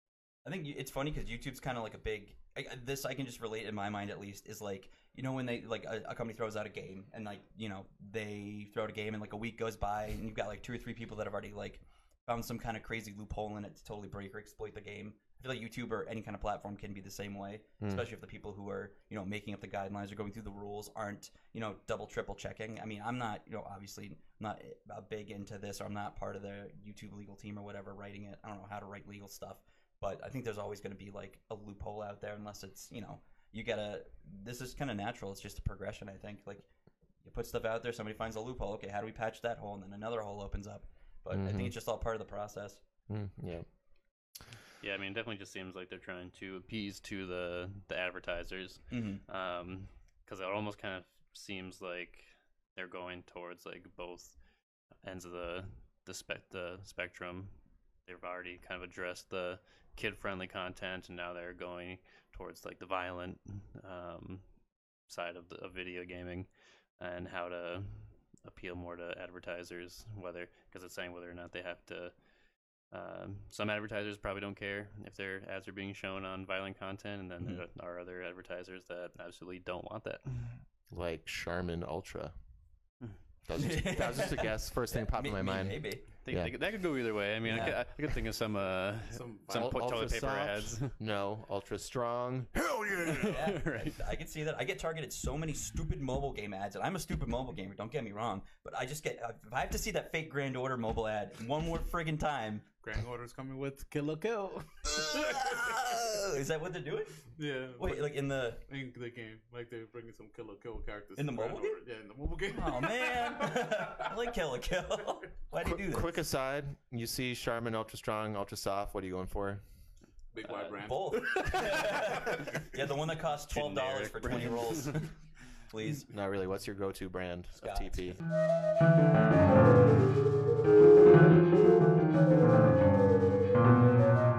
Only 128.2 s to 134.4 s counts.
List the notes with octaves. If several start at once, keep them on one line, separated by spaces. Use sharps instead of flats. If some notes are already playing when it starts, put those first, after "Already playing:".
Already playing: E3
D#5
E5
D#5
E5
E3
D3
A2
F#2 D#5
G2
A2 C5
A#2
D3 B4
B4
A4
G4
G#4
A4
G#4
A#4
A4
D#3 G#4
F3
F#3
F3
E3
F#3
F3
F#3 G#4
F3 A4
E3 A4
D#3
E3 C#5
D3 C5
B4
A#2
C5
A2
F#2
G2
C5
B4
A#4
A#4
B4
A#4
B4
A#2
B2
C#5
D#5